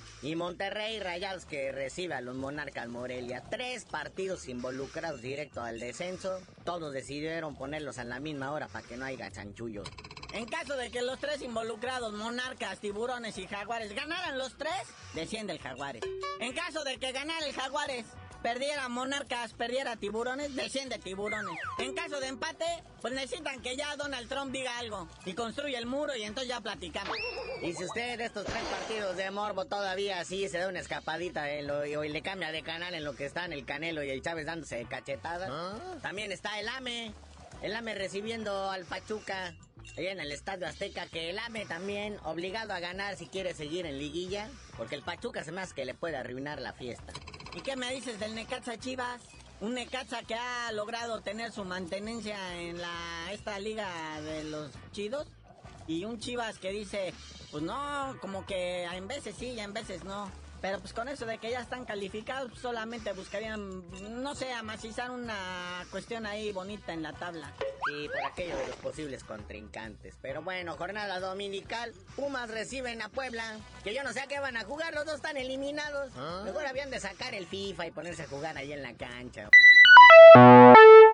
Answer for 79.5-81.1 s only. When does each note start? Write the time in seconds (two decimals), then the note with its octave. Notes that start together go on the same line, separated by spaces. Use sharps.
79.53 B6
79.85 F#6
79.97 B5
80.10 E5
80.35 B2
80.75 A4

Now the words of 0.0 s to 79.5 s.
Y Monterrey Rayados que recibe a los Monarcas Morelia. Tres partidos involucrados directo al descenso. Todos decidieron ponerlos a la misma hora para que no haya chanchullos. En caso de que los tres involucrados, monarcas, tiburones y jaguares, ganaran los tres, desciende el jaguares. En caso de que ganara el jaguares, perdiera monarcas, perdiera tiburones, desciende tiburones. En caso de empate, pues necesitan que ya Donald Trump diga algo y construya el muro y entonces ya platicamos. Y si usted de estos tres partidos de Morbo todavía así se da una escapadita en lo, y le cambia de canal en lo que están el Canelo y el Chávez dándose cachetadas, también está el AME. El AME recibiendo al Pachuca. Allá en el Estadio Azteca, que el AME también obligado a ganar si quiere seguir en liguilla, porque el Pachuca se más que le puede arruinar la fiesta. ¿Y qué me dices del Necaxa Chivas? Un Necaxa que ha logrado tener su mantenencia en la esta liga de los chidos. Y un Chivas que dice, pues no, como que en veces sí y en veces no. Pero pues con eso de que ya están calificados, pues, solamente buscarían, no sé, amacizar una cuestión ahí bonita en la tabla. Y por aquello de los posibles contrincantes. Pero bueno, jornada dominical. Pumas reciben a Puebla. Que yo no sé a qué van a jugar, los dos están eliminados. Mejor habían de sacar el FIFA y ponerse a jugar ahí en la cancha.